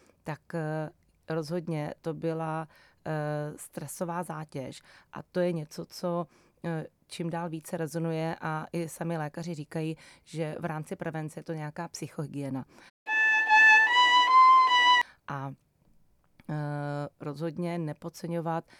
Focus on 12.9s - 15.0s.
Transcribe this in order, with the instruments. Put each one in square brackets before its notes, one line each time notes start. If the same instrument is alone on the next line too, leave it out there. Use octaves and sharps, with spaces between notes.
[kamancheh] A5
A5
B5
C6
B5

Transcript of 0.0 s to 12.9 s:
tak eh, rozhodně to byla eh, stresová zátěž a to je něco, co eh, čím dál více rezonuje a i sami lékaři říkají, že v rámci prevence je to nějaká psychohygiena.